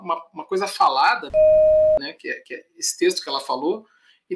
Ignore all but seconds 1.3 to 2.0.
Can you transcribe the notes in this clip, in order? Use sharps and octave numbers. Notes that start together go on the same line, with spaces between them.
D#5